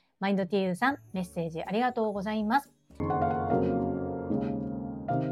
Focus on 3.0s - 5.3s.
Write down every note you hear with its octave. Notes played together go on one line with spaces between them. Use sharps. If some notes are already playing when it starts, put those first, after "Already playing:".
Already playing: F#1 F2 D#3 A#3 C6 C#6
F#5
F5
F#5
F2 C#3 F#3 A#3 F5
D#2 C#3 G#3
C3 D#3 F5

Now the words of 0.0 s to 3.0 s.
マインド TU さんメッセージありがとうございます。